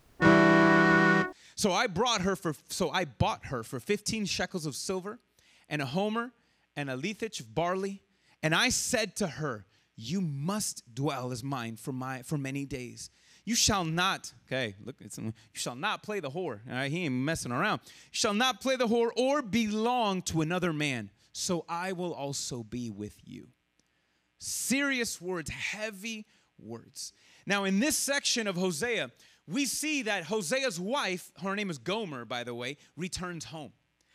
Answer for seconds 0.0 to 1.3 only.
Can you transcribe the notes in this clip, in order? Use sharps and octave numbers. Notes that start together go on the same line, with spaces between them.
E3 G3 D4 E4 F#4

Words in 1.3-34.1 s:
So I brought her for so I bought her for 15 shekels of silver and a homer and a lethech of barley. And I said to her, you must dwell as mine for my for many days. You shall not, okay, look, you shall not play the whore. All right, he ain't messing around. You shall not play the whore or belong to another man. So I will also be with you. Serious words, heavy words. Now, in this section of Hosea, we see that Hosea's wife, her name is Gomer, by the way, returns home.